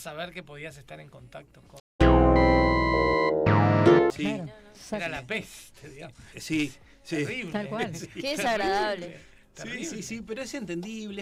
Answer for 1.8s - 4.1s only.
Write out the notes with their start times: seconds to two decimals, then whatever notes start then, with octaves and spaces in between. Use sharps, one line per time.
2.00 B1 E3 G#3 C4
2.36 B5 C6
2.93 D#2
3.46 G#2 D3 E3 A#3
3.86 C#2 F4 A4